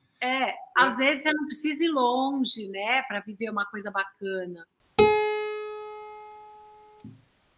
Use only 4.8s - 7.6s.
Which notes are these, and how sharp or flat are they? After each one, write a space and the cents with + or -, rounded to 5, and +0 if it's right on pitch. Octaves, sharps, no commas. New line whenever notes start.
G#4 +35